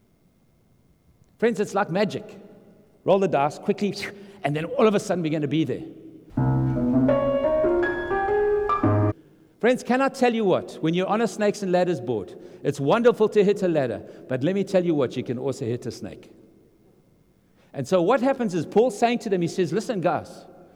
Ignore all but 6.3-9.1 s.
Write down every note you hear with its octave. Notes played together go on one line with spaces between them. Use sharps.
C2
B2
C3
C#5
D#4
F4
G#6
G4
G#4
D6
G#2